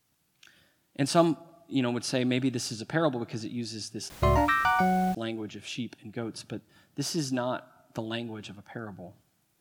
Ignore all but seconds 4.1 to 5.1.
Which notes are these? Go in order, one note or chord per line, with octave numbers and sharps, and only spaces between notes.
C#2 A2 F#4 D5 E5 C6
D4 F5 A#5
D6 E6 G6 A#6
F#5 A#5 D6 F#6
F#3 F#5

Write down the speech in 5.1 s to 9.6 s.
language of sheep and goats, but this is not the language of a parable.